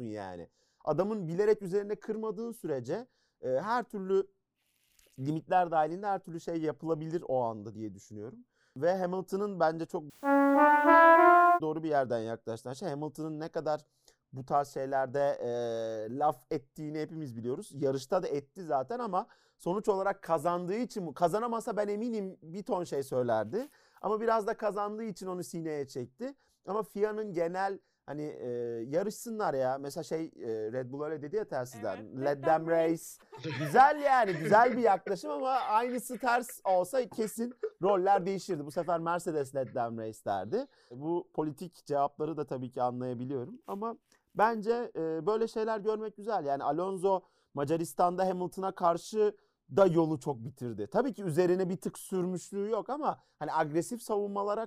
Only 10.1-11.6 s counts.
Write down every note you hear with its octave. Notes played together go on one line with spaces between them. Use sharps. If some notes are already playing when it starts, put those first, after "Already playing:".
C#4
D4
E4
F4